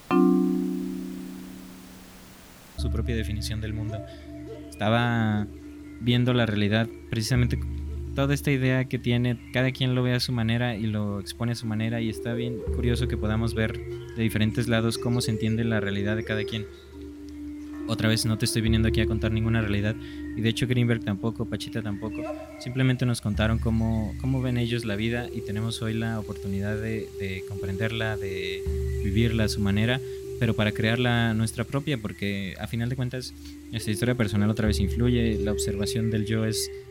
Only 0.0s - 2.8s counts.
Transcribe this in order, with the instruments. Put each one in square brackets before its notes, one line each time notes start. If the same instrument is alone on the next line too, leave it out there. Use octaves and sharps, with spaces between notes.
[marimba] F#3 C4 D4 F4